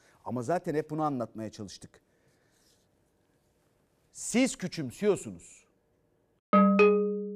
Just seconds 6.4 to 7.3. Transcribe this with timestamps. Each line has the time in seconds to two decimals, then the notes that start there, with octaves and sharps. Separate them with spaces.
6.53 G3
6.79 G#4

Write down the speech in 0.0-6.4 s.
Ama zaten hep bunu anlatmaya çalıştık. Siz küçümsüyorsunuz.